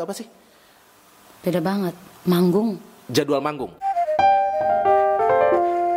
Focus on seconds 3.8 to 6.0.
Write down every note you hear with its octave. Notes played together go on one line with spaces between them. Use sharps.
G5
F5
D#5
D5 G5
D#5
G5
F5
G4 D#5
A4 F5
C5
D5
F4 G5
F5